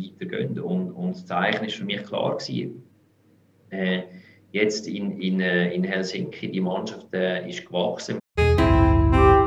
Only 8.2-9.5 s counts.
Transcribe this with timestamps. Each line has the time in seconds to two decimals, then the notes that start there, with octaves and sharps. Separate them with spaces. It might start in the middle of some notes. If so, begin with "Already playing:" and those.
8.38 E2 B2 G#4
8.58 A1 D2 G2 C4 E4
9.13 C4 G4